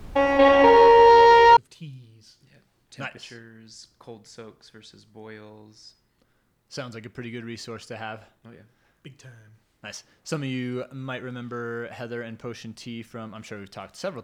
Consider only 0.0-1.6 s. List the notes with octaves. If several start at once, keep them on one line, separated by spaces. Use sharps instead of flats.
C#4
C#4
A#4